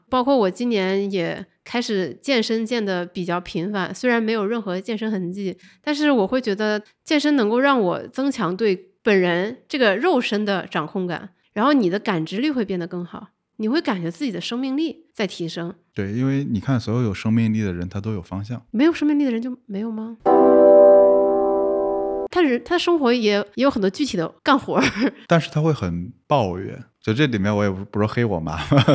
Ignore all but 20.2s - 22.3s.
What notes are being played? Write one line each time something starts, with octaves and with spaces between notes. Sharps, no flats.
G3 B3 C4 E4